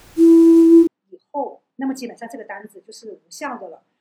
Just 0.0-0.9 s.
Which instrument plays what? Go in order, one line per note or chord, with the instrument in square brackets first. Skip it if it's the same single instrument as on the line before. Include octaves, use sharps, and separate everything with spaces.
[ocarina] E4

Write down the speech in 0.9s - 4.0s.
以后，那么基本上这个单子就是无效的了。